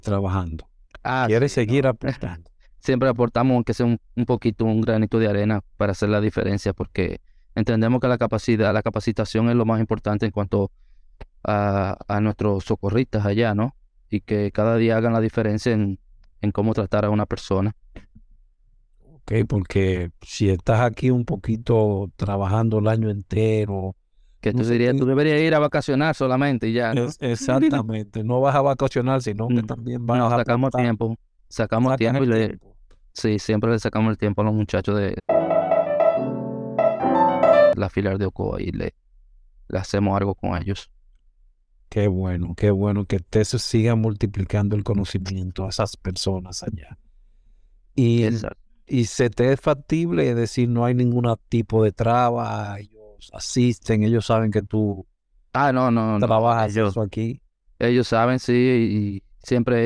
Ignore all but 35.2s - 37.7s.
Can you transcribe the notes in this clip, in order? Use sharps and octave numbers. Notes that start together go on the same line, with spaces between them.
F#2 E3 B3 E4 E5
F#5
E5
F#5
E5
D5
E5
D2 C3 F#3 A3
E5
E2 B2 F#3 C4 E4 G5
A5
F#5
E5
D5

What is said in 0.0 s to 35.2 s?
trabajando. Ah, Quieres seguir aportando. Siempre aportamos, aunque sea un, un, poquito, un granito de arena para hacer la diferencia, porque entendemos que la capacidad, la capacitación es lo más importante en cuanto a, nuestros socorristas allá, ¿no? Y que cada día hagan la diferencia en, cómo tratar a una persona. Ok, porque si estás aquí un poquito trabajando el año entero. Que tú dirías, tú deberías ir a vacacionar solamente y ya. exactamente, no vas a vacacionar, sino que mm. también vas a sacamos tiempo, sacamos tiempo y le, sí, siempre le sacamos el tiempo a los muchachos de